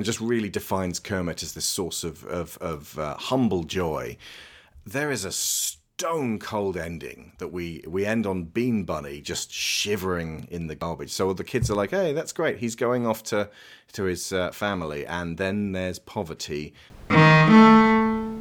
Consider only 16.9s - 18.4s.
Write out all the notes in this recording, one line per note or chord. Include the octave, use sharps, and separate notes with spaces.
D#3
A3